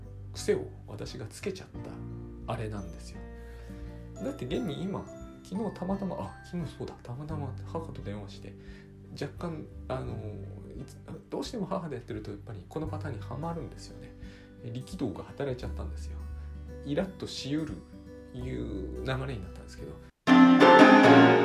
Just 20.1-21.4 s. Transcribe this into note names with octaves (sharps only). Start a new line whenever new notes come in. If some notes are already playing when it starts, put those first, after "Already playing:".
F3 C4 D4
F#3 D4 F4 G4 A4 C5
G#3 C4 D4 G5 G#5
A#2 F3 G#3 A#3 C#4 F#4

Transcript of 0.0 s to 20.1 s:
癖を私がつけちゃった。あれなんですよ。だって現に今昨日たまたまあ昨日そうだたまたま母と電話して若干あのどうしても母でやってるとやっぱりこのパターンにはまるんですよね。力道が働いちゃったんですよ。イラッとしうるいう流れになったんですけど